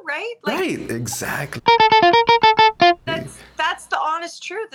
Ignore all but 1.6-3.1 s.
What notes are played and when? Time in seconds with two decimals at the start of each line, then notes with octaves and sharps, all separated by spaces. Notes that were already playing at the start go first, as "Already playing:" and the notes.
1.68 A#4
1.80 A4
1.92 A4
2.03 F4
2.13 A#4
2.29 A#4
2.43 A4
2.59 A4
2.82 F4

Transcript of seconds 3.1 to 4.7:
That's that's the honest truth.